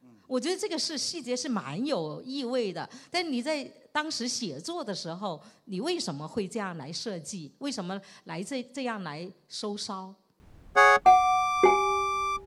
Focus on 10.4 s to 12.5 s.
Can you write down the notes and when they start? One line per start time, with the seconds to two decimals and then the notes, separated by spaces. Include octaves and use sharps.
10.76 G#4 C#5 F#5
11.06 F#5 D6
11.63 G4 G#5